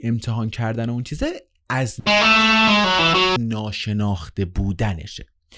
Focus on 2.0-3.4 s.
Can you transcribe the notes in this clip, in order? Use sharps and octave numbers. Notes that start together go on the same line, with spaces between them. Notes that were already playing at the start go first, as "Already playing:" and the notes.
G#3
A3
G#3
F#3
E3
F#3